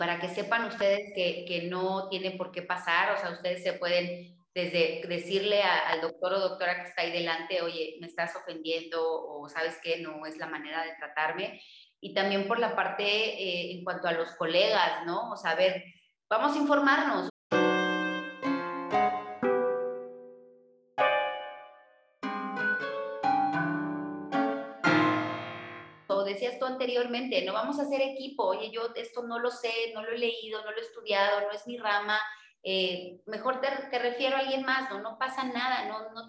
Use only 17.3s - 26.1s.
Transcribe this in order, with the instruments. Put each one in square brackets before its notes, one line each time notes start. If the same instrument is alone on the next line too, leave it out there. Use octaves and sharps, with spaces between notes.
[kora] F#3 D4 [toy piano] D#4 B4 [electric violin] C5
[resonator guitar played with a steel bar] F3 C#4 C5
G2 G#3 F#5
[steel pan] B3 G4
C5 D5 D#5 F#5 G#5
[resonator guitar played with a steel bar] G3 G#3 C4
G#3 G#4 A#4 B4
A4 C5 C#5
G2 C#3 G5 G#5
G2 D3 E3 F#3
A3 A#3 C#4 A4 C#5 G5
[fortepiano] G#1 A#2 D#3 F3 F4 F6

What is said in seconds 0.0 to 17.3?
para que sepan ustedes que, que, no tiene por qué pasar, o sea, ustedes se pueden desde decirle al doctor o doctora que está ahí delante, oye, me estás ofendiendo o sabes que no es la manera de tratarme. Y también por la parte en cuanto a los colegas, ¿no? O sea, ver, vamos a informarnos,